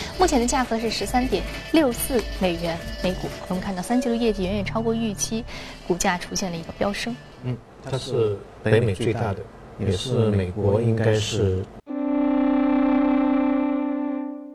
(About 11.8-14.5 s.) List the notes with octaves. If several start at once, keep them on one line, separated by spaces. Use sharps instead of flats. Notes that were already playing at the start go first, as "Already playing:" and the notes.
C4 D4